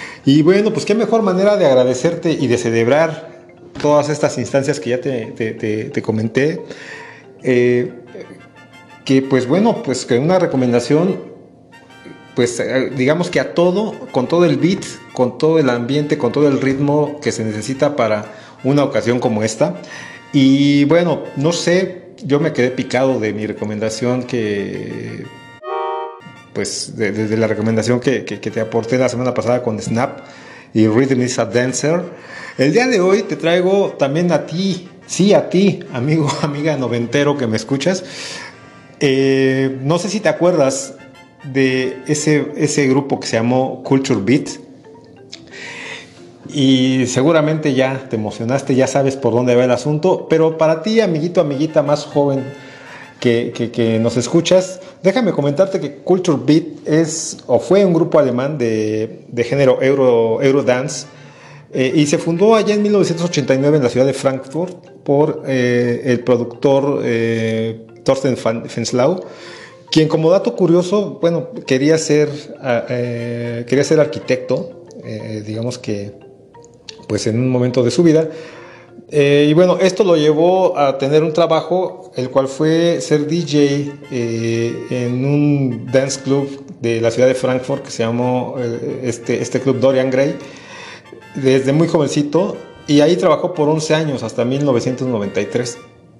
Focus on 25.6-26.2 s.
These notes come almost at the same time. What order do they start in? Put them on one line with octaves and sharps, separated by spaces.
D#5 F#4 G4 A#4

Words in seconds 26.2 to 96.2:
pues, desde la recomendación que, que, te aporté la semana pasada con Snap y Rhythm is a Dancer. El día de hoy te traigo también a ti, sí, a ti, amigo, amiga noventero que me escuchas. Eh, no sé si te acuerdas de ese, ese grupo que se llamó Culture Beat. Y seguramente ya te emocionaste, ya sabes por dónde va el asunto, pero para ti, amiguito, amiguita más joven que, que nos escuchas, déjame comentarte que Culture Beat es o fue un grupo alemán de, de género Euro, Eurodance eh, y se fundó allá en 1989 en la ciudad de Frankfurt por eh, el productor eh, Thorsten Fenslau, quien como dato curioso, bueno, quería ser, eh, quería ser arquitecto, digamos que pues en un momento de su vida. Eh, y bueno, esto lo llevó a tener un trabajo, el cual fue ser DJ en un dance club de la ciudad de Frankfurt que se llamó este, este club Dorian Gray, desde muy jovencito, y ahí trabajó por 11 años, hasta 1993.